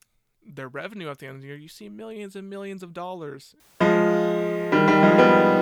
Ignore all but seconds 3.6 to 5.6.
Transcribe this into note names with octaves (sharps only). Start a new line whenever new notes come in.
F3 G#3
D#3 G3
D#3 G3
F3 G#3
G3 B3